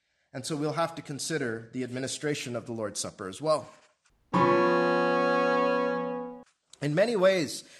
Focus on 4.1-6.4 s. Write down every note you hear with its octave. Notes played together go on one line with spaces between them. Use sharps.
F3 B3 C#4 B5 C#6